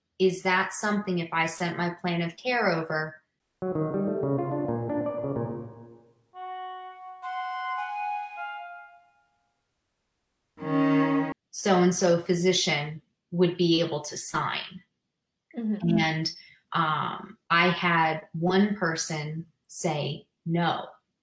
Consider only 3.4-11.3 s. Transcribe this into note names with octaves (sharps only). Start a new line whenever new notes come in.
F#3
D#3
G3
A3
C#3
F4
D4
A#2
D4
D5
C#3
A#2
F#4
F#5 C6
G#5
F5
D#3 C#4